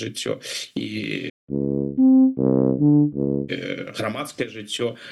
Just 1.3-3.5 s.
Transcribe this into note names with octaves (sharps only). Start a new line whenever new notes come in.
C#2
C4
C2
D3
C#2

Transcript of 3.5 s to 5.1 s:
грамадскае жыццё